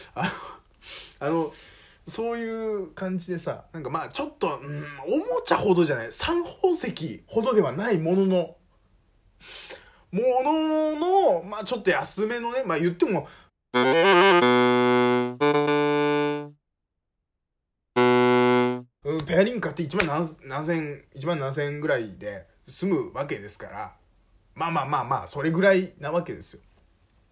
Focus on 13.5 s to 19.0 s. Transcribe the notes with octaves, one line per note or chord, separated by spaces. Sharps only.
B2
C3
E3
G3
F3
G3
F3
B2
D3
D3
D3
B2